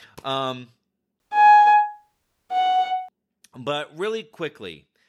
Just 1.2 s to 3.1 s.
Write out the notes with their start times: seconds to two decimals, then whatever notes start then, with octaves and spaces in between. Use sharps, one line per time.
1.34 G#5
2.52 F#5